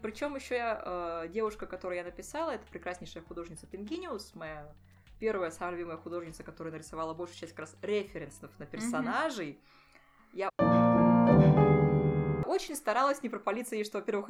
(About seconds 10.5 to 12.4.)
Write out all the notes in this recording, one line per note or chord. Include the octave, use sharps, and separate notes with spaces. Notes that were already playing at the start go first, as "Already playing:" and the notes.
A#2 F3 A#3 D5
A#2 F3 A#3
D#2 D3 G3 B3 D5
G#4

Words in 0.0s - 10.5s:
причем еще я, э, девушка, которую я написала, это прекраснейшая художница Пингиниус, моя первая самая любимая художница, которая нарисовала большую часть как раз референсов на персонажей. Я